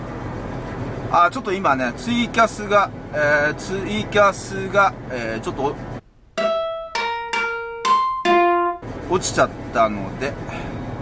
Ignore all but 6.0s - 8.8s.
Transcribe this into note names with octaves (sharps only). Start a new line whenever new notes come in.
E5
A#4
A#4
C6
F4